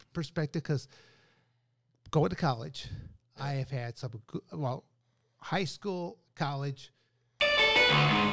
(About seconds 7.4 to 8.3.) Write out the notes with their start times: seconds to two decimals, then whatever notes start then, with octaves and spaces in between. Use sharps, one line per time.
7.42 D5
7.59 A4
7.76 B4
7.89 D2
8.11 G#2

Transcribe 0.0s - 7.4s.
perspective because going to college, I have had some well, high school, college.